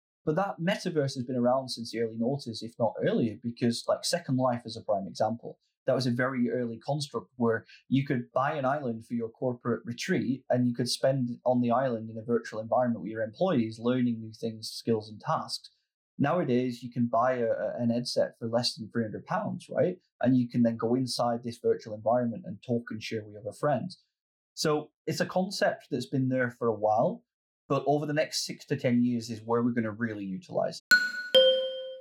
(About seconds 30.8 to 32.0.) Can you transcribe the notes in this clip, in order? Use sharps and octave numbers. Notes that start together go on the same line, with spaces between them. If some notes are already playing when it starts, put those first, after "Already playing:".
F#6
C5